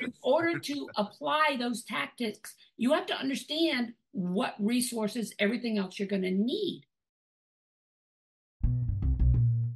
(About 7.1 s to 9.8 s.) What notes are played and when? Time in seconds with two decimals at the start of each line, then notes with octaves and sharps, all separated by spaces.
8.63 B2
8.88 G2
9.02 C2
9.19 B1
9.34 A#2